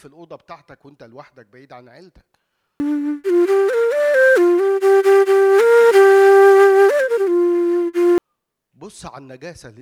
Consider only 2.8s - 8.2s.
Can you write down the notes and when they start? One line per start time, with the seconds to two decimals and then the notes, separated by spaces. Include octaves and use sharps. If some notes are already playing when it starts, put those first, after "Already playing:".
Already playing: D4
3.25 G4
3.30 F4
3.47 G4
3.69 C5
3.74 A#4
3.92 D5
4.14 C5
4.37 F4
4.59 G4
4.81 G4
5.04 G4
5.26 G4
5.60 A#4
5.93 G4
6.90 D5
7.00 C5
7.09 A#4
7.19 G4
7.27 F4
7.95 F4